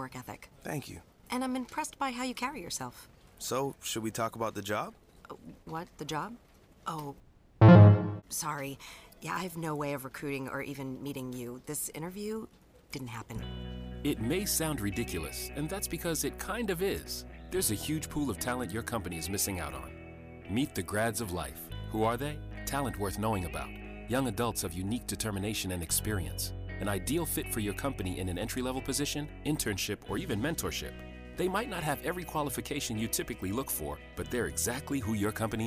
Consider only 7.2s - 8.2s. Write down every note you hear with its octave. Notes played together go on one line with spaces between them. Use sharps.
A2
F3
G#2